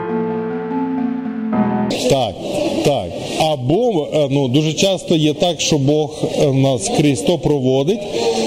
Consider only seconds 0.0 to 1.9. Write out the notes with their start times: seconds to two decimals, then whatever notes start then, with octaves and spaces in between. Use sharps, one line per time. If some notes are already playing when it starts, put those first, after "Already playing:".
Already playing: A2 F3 A3
0.09 A#3
0.30 A#3
0.50 B3
0.71 C4
0.98 A#3
1.25 A3
1.52 E2 B2 F#3 G#3 B3